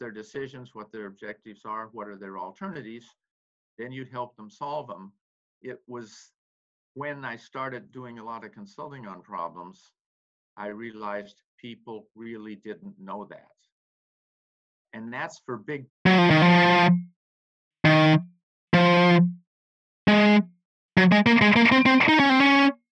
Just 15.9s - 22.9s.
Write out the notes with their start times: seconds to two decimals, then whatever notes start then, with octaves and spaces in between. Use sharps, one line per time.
16.06 F#3
16.18 F3
16.30 D#3
16.42 F3
17.85 D#3
18.74 F3
20.08 G#3
20.98 F#3
21.12 G#3
21.26 A#3
21.42 G#3
21.56 A#3
21.72 C4
21.86 C4
22.09 D#4
22.20 C#4
22.29 C4
22.40 C#4